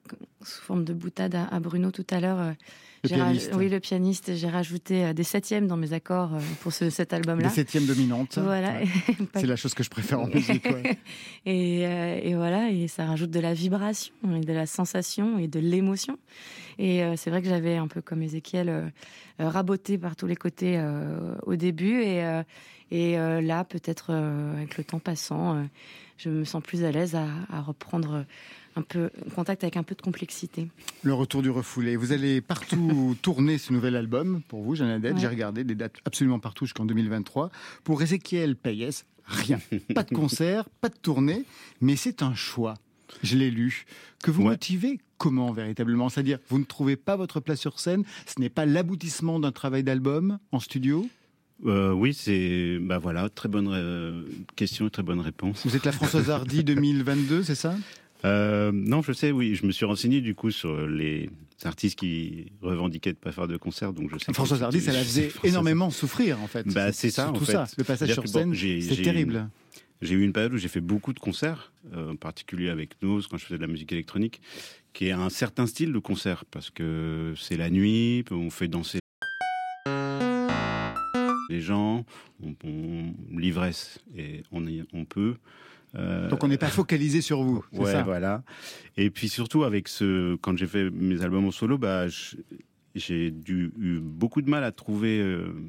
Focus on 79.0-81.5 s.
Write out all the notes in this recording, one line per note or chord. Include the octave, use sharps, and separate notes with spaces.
G6
F#5
C#3
B3
A1
E6
B3
D6